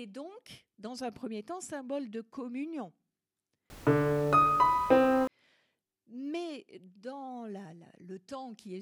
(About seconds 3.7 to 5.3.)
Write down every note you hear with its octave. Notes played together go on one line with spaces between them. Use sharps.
D3
D#6
B5
C4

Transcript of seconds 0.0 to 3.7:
est donc, dans un premier temps, symbole de communion.